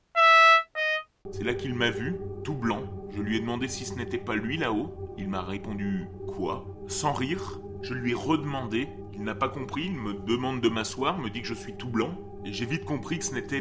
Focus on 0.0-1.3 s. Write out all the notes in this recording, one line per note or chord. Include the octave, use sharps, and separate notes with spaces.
E5
D#5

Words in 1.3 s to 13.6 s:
C'est là qu'il m'a vu, tout blanc. Je lui ai demandé si ce n'était pas lui là-haut. Il m'a répondu quoi? Sans rire, je lui ai redemandé. Il n'a pas compris, il me demande de m'asseoir, me dit que je suis tout blanc. Et j'ai vite compris que ce n'était